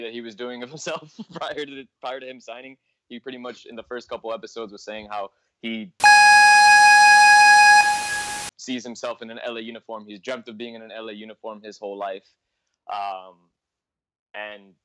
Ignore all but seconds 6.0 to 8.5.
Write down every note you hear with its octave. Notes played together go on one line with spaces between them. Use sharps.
G#5 G#6